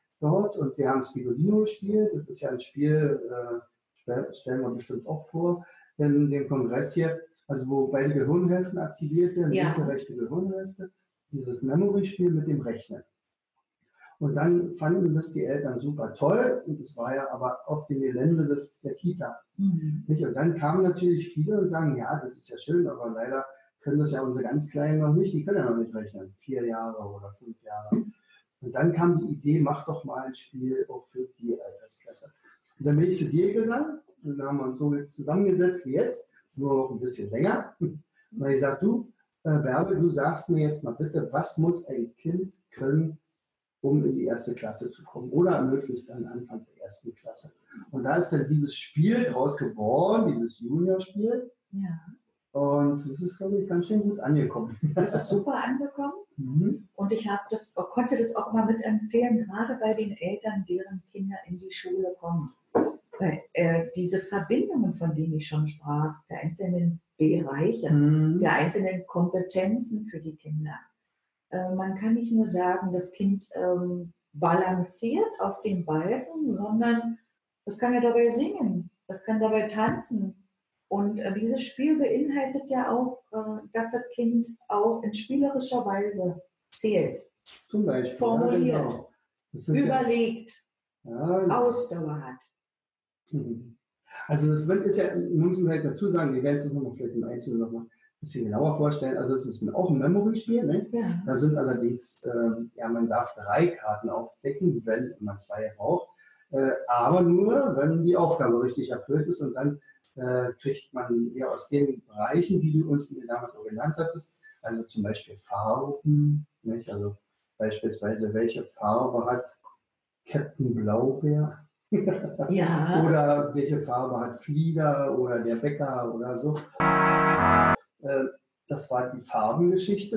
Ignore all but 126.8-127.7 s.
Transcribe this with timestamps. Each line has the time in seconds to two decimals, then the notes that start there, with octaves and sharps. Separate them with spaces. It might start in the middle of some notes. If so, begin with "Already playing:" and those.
Already playing: D#3 F#3 C#4 E4
127.35 F#2 E3 G#3 B3 E4